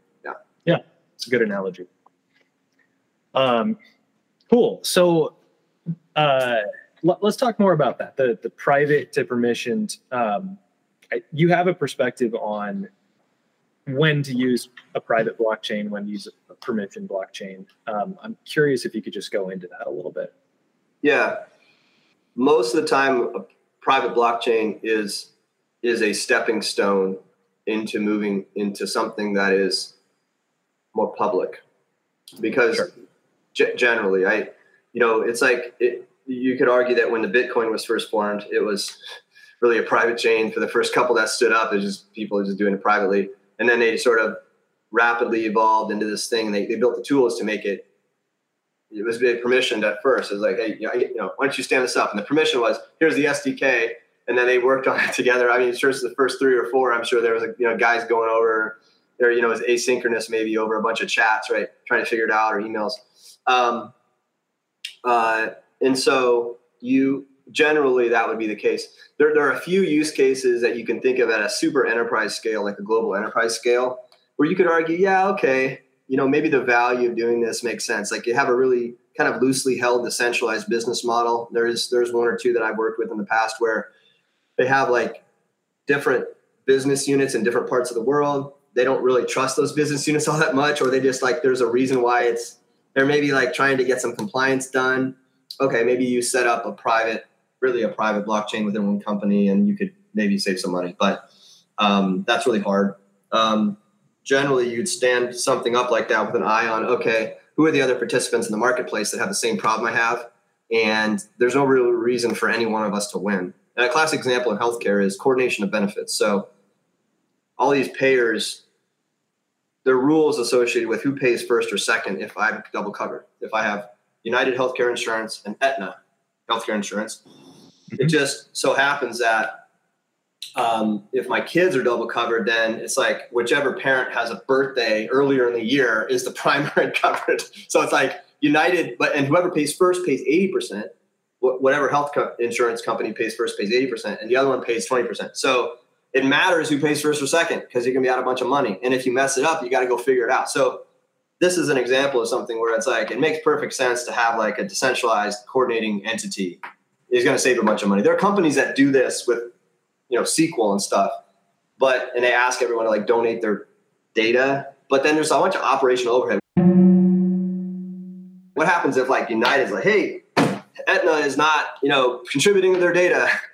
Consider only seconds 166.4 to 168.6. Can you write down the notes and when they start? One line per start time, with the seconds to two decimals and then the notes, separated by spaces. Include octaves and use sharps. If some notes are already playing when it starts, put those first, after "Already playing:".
166.57 F3 F#3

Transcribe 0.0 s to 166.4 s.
Yeah. Yeah. It's a good analogy. Um, Cool. So uh, l- let's talk more about that. The the private to permissioned. Um, you have a perspective on when to use a private blockchain, when to use a permission blockchain. Um, I'm curious if you could just go into that a little bit. Yeah, most of the time, a private blockchain is is a stepping stone into moving into something that is more public, because sure g- generally. I, you know, it's like it, you could argue that when the Bitcoin was first formed, it was really a private chain. For the first couple that stood up, there's just people just doing it privately, and then they sort of rapidly evolved into this thing. They, they built the tools to make it. It was permissioned at first. It was like, hey, you know, why don't you stand this up? And the permission was, here's the SDK, and then they worked on it together. I mean, sure, the first three or four, I'm sure there was, like, you know, guys going over, or you know, it was asynchronous maybe over a bunch of chats, right, trying to figure it out or emails. Um, uh, and so you generally that would be the case. There, there are a few use cases that you can think of at a super enterprise scale, like a global enterprise scale, where you could argue, yeah, okay, you know, maybe the value of doing this makes sense. Like you have a really kind of loosely held decentralized business model. There's there's one or two that I've worked with in the past where they have like different business units in different parts of the world. They don't really trust those business units all that much, or they just like there's a reason why it's they're maybe like trying to get some compliance done. Okay, maybe you set up a private, really a private blockchain within one company, and you could maybe save some money, but um, that's really hard. Um, generally, you'd stand something up like that with an eye on okay, who are the other participants in the marketplace that have the same problem I have, and there's no real reason for any one of us to win. And a classic example in healthcare is coordination of benefits. So all these payers, there are rules associated with who pays first or second if I'm double covered. If I have United Healthcare Insurance and Aetna Healthcare Insurance, mm-hmm. it just so happens that um, if my kids are double covered, then it's like whichever parent has a birthday earlier in the year is the primary coverage. So it's like United, but and whoever pays first pays eighty percent. Whatever health co- insurance company pays first pays eighty percent, and the other one pays twenty percent. So it matters who pays first or second because you're gonna be out a bunch of money. And if you mess it up, you got to go figure it out. So this is an example of something where it's like it makes perfect sense to have like a decentralized coordinating entity is going to save a bunch of money. There are companies that do this with you know SQL and stuff, but and they ask everyone to like donate their data. But then there's a bunch of operational overhead.